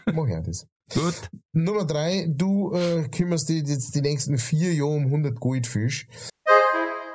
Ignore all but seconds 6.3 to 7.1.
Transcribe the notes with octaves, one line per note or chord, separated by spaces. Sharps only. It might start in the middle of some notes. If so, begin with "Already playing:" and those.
G#4 C5 D#5
E4